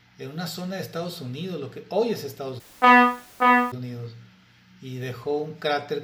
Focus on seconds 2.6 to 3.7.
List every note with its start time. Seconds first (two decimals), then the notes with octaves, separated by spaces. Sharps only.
2.83 B3
3.41 B3